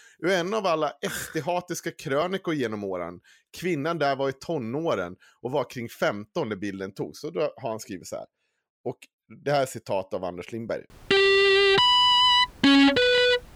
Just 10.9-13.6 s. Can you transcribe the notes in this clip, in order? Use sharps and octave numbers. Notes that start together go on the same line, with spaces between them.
G4
B5
C#4
B4